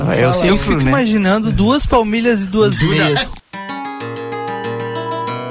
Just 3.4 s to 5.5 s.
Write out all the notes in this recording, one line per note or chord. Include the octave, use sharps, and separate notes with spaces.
G3
C#4
G#4
A#2
A#2
G#4
G3
A#2
G3
E4
E4
B2